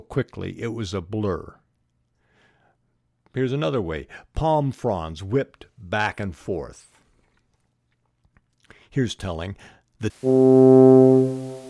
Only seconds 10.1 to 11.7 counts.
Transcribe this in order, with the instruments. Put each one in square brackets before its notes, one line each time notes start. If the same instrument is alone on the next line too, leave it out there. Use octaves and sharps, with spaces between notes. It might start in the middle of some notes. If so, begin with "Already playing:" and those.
[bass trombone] C3